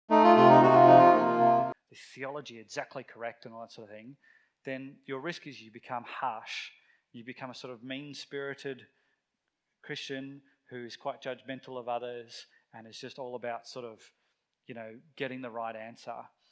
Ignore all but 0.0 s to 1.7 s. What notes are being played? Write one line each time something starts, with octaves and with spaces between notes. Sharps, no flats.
A3 D#4
F4
C3 F4
D#4
C3 F#4
F4
F3 D#4
F4
A#3
C3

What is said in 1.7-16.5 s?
the theology exactly correct and all that sort of thing, then your risk is you become harsh. You become a sort of mean spirited Christian who is quite judgmental of others and it's just all about sort of, you know, getting the right answer.